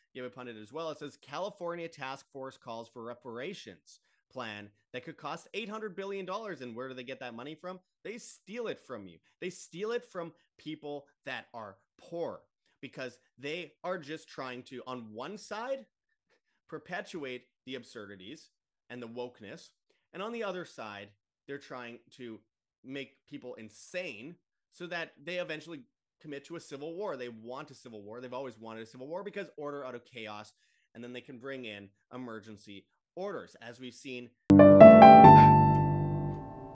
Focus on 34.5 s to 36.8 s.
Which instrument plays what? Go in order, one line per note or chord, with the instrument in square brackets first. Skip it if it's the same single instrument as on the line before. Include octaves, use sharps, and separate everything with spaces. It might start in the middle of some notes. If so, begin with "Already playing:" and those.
Already playing: [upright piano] G2 D3
[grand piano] D5
[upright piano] A3 [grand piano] E5
[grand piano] G5
[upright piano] G1 [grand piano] A5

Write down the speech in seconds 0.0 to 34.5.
Gateway Pundit as well. It says California task force calls for reparations plan that could cost $800 billion. And where do they get that money from? They steal it from you. They steal it from people that are poor because they are just trying to, on one side, perpetuate the absurdities and the wokeness. And on the other side, they're trying to make people insane so that they eventually commit to a civil war. They want a civil war. They've always wanted a civil war because order out of chaos. And then they can bring in emergency orders, as we've seen